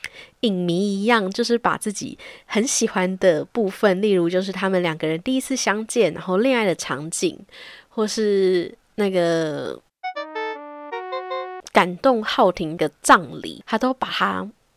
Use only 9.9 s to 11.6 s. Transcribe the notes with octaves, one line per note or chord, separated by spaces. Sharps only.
F#5
D#4 D5
A4
D4
F#4 A#4
C5
C5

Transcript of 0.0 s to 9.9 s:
影迷一样，就是把自己很喜欢的部分，例如就是他们两个人第一次相见，然后恋爱的场景，或是那个。